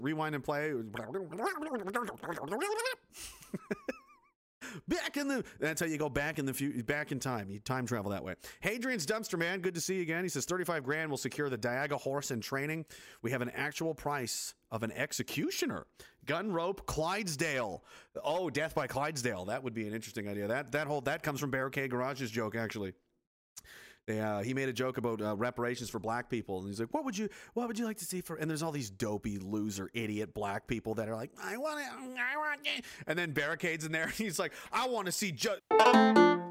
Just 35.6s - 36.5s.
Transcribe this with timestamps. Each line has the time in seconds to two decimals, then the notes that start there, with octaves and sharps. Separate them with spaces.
35.71 A4
35.79 A3
35.86 B3
35.93 A3 C4
36.16 F3 D4